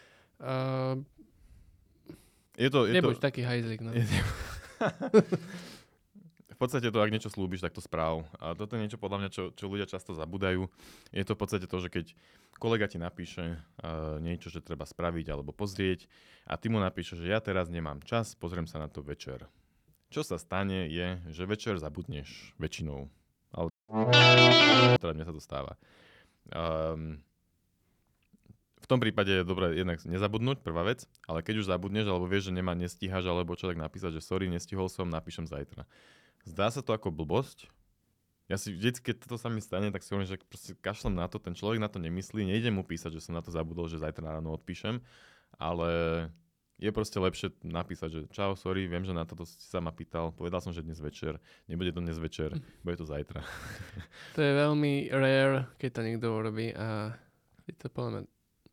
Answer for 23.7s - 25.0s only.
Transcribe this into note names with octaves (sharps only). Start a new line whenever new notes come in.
A2
B2
D4
E4
E4
E4
A2 D4
B2 C4